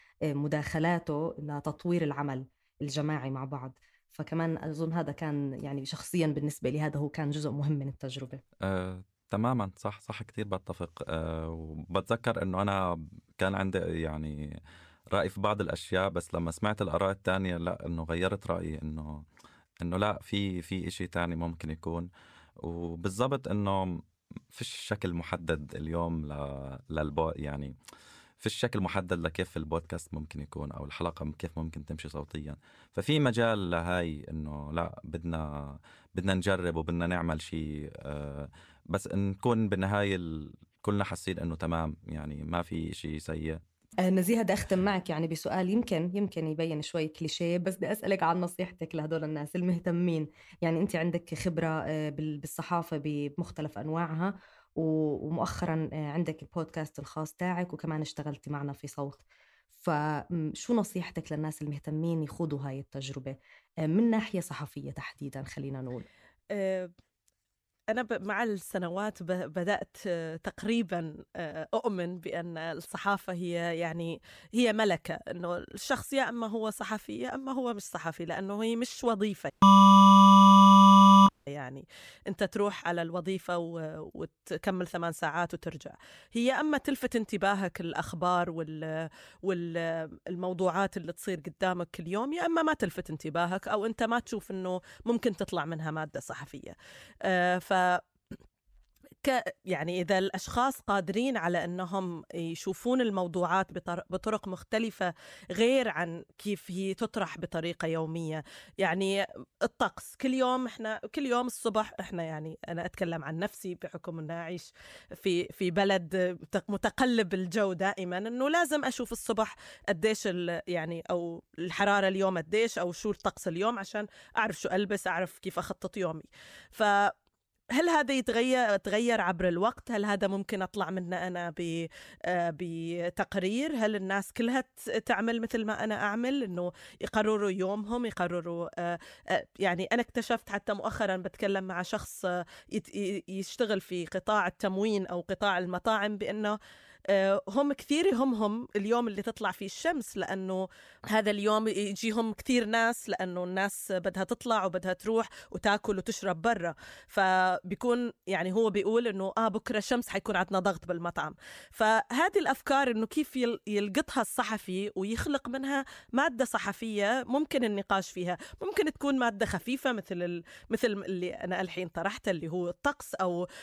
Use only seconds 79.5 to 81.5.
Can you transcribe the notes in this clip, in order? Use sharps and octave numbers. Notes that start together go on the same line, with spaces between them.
G3 B5 D6